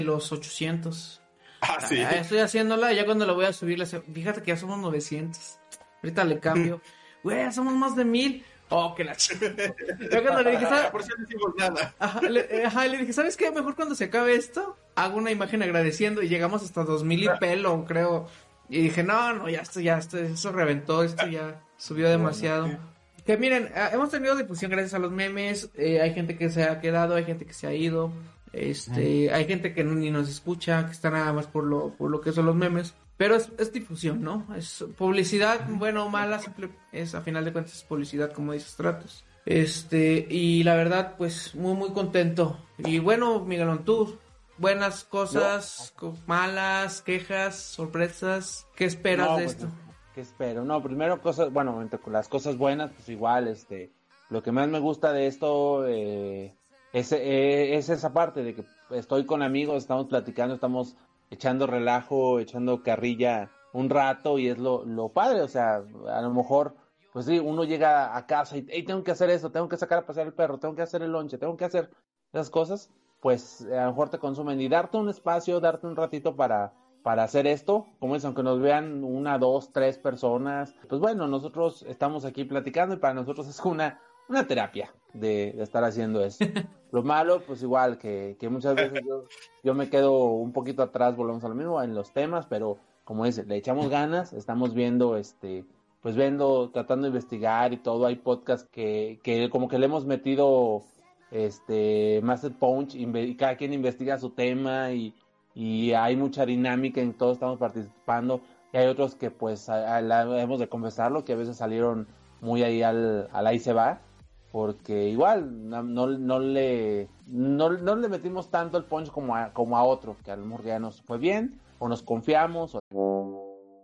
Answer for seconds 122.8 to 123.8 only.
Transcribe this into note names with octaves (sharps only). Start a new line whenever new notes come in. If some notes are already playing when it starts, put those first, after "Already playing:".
G2